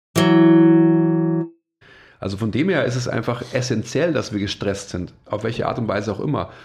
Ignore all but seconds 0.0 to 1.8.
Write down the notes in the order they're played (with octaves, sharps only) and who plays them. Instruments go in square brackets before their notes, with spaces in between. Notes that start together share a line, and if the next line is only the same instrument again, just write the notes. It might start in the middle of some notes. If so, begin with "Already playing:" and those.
[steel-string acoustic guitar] E3 F#3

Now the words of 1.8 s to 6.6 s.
Also von dem her ist es einfach essentiell, dass wir gestresst sind, auf welche Art und Weise auch immer.